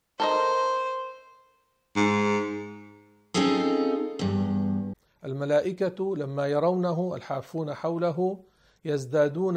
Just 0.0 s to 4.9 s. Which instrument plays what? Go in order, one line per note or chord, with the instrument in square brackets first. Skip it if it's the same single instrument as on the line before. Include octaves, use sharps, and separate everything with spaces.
[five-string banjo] A4 A#4 D#5 [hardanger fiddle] C5
[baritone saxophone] G#2
[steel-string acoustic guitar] C4 C#4 D#4 F4 G#4 A4
E2 G2